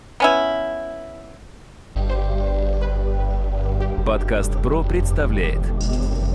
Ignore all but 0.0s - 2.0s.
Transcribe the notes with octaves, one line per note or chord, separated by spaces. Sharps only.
B3 C#4 E4